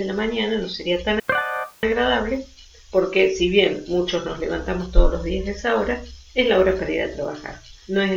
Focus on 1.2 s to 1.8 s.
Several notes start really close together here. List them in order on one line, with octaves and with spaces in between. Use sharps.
C5 D5 F#5 A5 D#5